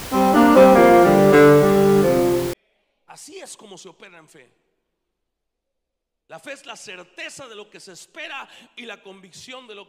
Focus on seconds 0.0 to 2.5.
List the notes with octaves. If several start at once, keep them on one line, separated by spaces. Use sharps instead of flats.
G3 C4
A#3 D4
G3 C4
F3 A#3
D3 G3
D3
D3 G3
C3 F3